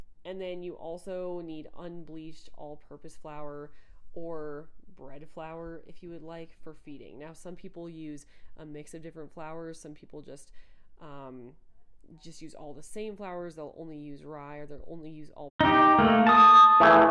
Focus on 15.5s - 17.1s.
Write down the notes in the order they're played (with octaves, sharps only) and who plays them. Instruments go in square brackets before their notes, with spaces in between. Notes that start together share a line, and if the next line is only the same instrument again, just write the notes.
[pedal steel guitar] D#4 G4
A3 A#3
A5 D#6
[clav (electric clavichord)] E3 A3 G#4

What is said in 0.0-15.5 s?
And then you also need unbleached all purpose flour or bread flour if you would like for feeding. Now, some people use a mix of different flours, some people just um, just use all the same flours, they'll only use rye or they'll only use all